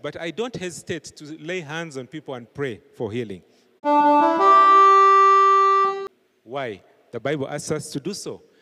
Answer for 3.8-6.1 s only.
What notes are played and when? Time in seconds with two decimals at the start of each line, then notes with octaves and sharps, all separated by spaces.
3.85 D4
4.04 D4
4.20 E4
4.39 G4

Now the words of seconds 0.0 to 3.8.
But I don't hesitate to lay hands on people and pray for healing.